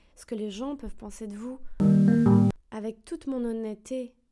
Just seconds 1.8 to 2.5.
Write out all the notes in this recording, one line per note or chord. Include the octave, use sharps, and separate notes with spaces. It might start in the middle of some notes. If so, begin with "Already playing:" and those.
Already playing: D#3 G3
A#3
A#3
A2 G3